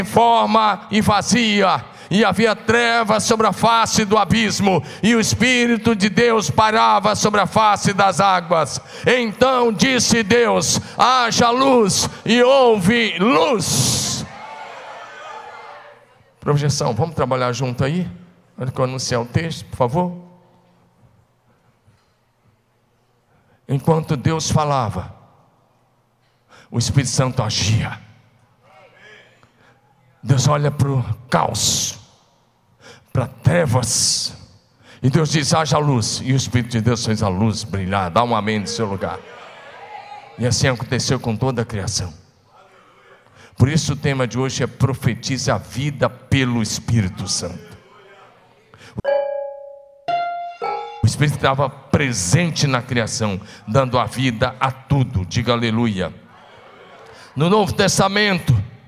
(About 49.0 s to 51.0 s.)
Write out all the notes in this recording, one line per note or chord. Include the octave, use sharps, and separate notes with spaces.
C#5 D5 G#5
F5
A#4 G5 G#5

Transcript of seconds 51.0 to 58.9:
Espírito estava presente na criação, dando a vida a tudo. Diga aleluia. No Novo Testamento,